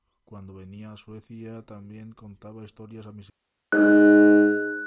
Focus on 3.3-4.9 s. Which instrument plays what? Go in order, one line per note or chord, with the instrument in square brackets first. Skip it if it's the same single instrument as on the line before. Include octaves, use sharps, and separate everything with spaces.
[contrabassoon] G#2 [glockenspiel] F#6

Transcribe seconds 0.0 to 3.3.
Cuando venía a Suecia también contaba historias a mis